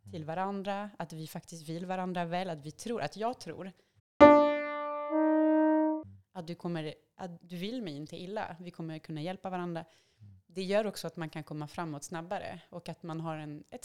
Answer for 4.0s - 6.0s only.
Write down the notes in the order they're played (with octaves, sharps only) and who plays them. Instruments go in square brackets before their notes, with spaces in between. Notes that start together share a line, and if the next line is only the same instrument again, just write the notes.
[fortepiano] D4
[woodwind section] D#4